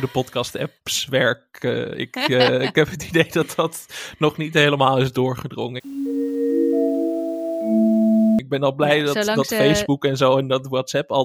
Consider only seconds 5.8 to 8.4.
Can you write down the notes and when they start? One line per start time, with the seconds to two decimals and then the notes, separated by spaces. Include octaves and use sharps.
5.84 C#4
6.06 A#4
6.29 A#4
6.50 E4
6.72 E5
6.94 E4
7.17 E5
7.39 E5
7.61 A3